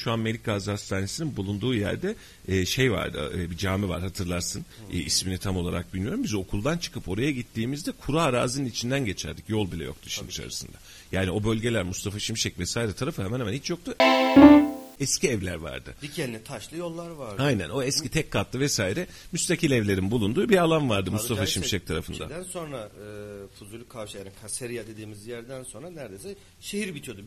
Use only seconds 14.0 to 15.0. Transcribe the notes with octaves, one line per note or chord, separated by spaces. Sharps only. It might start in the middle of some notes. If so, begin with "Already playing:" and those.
Already playing: C4 E4 A4 C5 E5
C#4
D4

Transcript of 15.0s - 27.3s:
Eski evler vardı. Dikenli taşlı yollar vardı. Aynen o eski tek katlı vesaire müstakil evlerin bulunduğu bir alan vardı Mustafa Tabiri Şimşek caizse tarafında. şeyden sonra e, Fuzuli Kavşağı yani Kaserya dediğimiz yerden sonra neredeyse şehir bitiyordu.